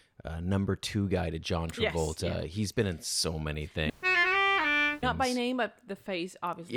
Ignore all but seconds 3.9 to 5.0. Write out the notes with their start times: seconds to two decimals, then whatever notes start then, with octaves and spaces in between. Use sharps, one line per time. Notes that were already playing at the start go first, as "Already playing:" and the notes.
4.04 F#4
4.15 F4
4.24 F#4
4.33 G4
4.59 D#4
4.64 D4